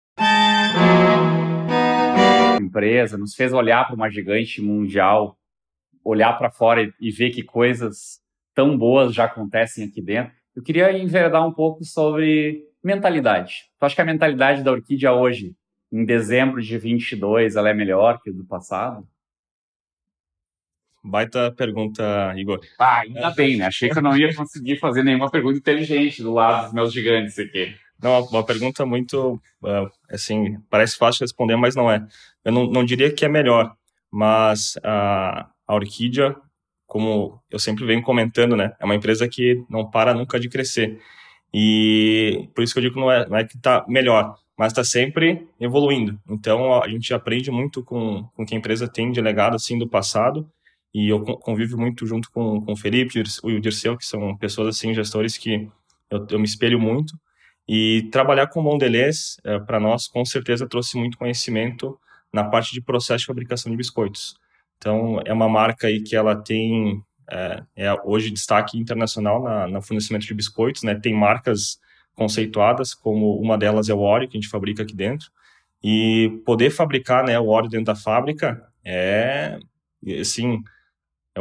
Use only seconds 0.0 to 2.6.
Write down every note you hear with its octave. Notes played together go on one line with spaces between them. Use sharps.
G#3 A5 G6 A6
F3 F#3 G#3 A#3
E3
B3 D#4
G3 A#3 F#4 B4 D5 F5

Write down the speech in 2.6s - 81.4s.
empresa, nos fez olhar para uma gigante mundial, olhar para fora e, ver que coisas tão boas já acontecem aqui dentro. Eu queria enverdar um pouco sobre mentalidade. Tu acha que a mentalidade da Orquídea hoje, em dezembro de 22, ela é melhor que do passado? Baita pergunta, Igor. Ah, ainda bem, né? Achei que eu não ia conseguir fazer nenhuma pergunta inteligente do lado dos meus gigantes aqui. Não, uma pergunta muito, uh, assim, parece fácil de responder, mas não é. Eu não, não diria que é melhor, mas a, a Orquídea, como eu sempre venho comentando, né, é uma empresa que não para nunca de crescer. E por isso que eu digo que não é, não é que está melhor, mas está sempre evoluindo. Então a gente aprende muito com, com o que a empresa tem de legado assim do passado e eu convivo muito junto com, com o Felipe e o Dirceu, que são pessoas assim, gestores que eu, eu me espelho muito. E trabalhar com Mondelez, é, para nós, com certeza trouxe muito conhecimento na parte de processo de fabricação de biscoitos. Então, é uma marca aí que ela tem é, é hoje destaque internacional na, no fornecimento de biscoitos, né? Tem marcas conceituadas, como uma delas é o Oreo, que a gente fabrica aqui dentro. E poder fabricar né, o Oreo dentro da fábrica é, assim, é